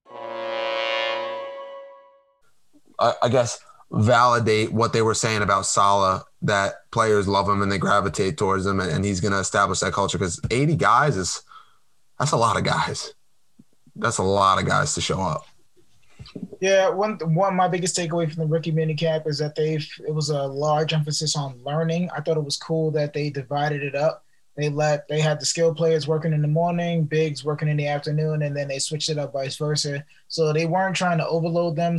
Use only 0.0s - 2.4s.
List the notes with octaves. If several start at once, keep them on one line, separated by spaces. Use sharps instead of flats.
A#2 C#5 B5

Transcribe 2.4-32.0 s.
I, I guess, validate what they were saying about Saleh that players love him and they gravitate towards him and, and he's going to establish that culture because 80 guys is that's a lot of guys. That's a lot of guys to show up. Yeah, one one my biggest takeaway from the rookie minicamp is that they it was a large emphasis on learning. I thought it was cool that they divided it up. They let they had the skill players working in the morning, bigs working in the afternoon, and then they switched it up vice versa. So they weren't trying to overload them.